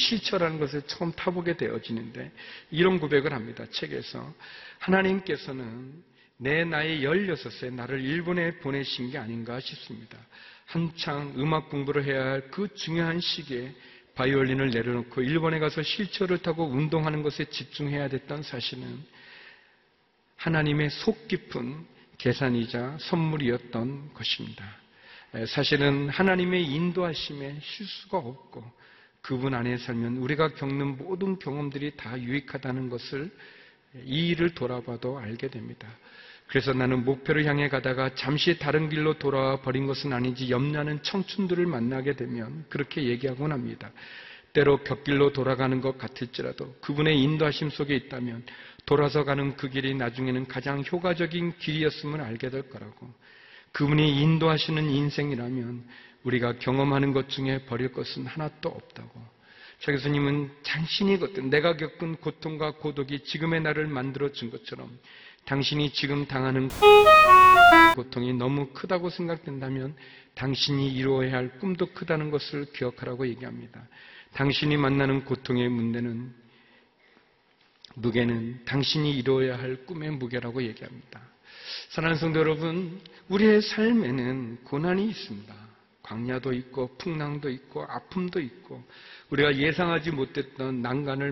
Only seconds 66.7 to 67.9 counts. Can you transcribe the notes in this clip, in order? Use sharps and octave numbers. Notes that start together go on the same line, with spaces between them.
G#4
D#5
F#4
F5
E4